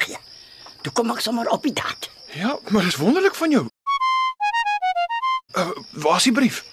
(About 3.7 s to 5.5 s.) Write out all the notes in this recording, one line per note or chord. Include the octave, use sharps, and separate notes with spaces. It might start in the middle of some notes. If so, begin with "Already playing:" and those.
C#6
C6
G#5
A#5
G#5
F#5
F5
A#5
C6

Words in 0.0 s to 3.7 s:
gee. Toe kom ek sommer op die daad. Ja, maar dis wonderlik van jou.